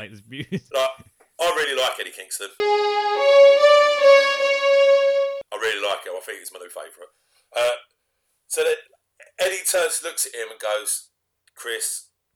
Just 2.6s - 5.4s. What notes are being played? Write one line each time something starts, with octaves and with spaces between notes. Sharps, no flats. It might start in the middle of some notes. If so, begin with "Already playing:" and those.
Already playing: G#4
C#5
D5
C#5
C#5